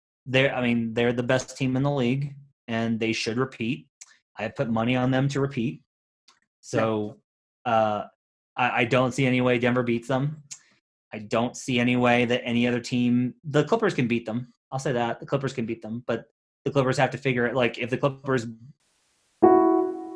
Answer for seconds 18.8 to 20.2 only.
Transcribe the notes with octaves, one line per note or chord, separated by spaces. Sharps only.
E4 F#4